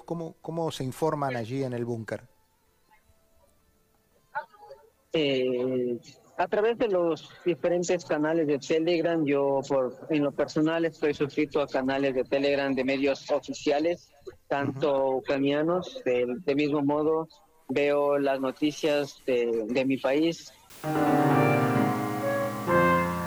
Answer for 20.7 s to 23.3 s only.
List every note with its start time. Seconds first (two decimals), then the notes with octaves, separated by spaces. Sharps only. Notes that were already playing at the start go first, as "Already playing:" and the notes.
20.84 D#3 D#4
20.95 D3 D4
21.06 C#3 C#4
21.18 C3 C4
21.30 A#2 A#3 D5
21.75 G#2 G#3
22.21 C#5
22.67 F2 F3 C5